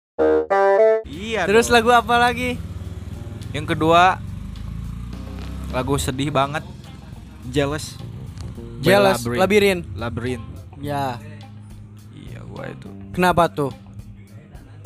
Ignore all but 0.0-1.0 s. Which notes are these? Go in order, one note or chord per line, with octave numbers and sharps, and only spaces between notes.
D#2
G3
A3